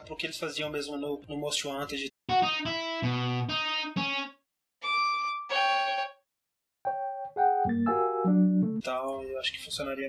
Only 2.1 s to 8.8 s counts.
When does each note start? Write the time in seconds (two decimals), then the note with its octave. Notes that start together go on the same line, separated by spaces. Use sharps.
2.29 F#4
2.42 D#4
2.66 E4
3.03 B2
3.49 D#4
3.97 C#4
4.82 D6
5.50 C#5 G5
6.85 C#5 G5
7.36 G#4 F#5 G5
7.65 G2 A#3 A6
7.86 F#4 G4 A#4 F5 G#5 E6
8.24 F#3 D4
8.62 C#3 A3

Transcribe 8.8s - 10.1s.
tal. Eu acho que funcionaria